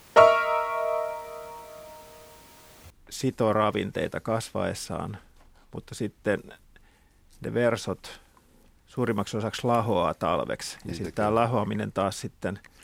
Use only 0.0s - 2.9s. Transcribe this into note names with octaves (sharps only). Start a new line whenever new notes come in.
A#4 D#5 E5 C#6 F6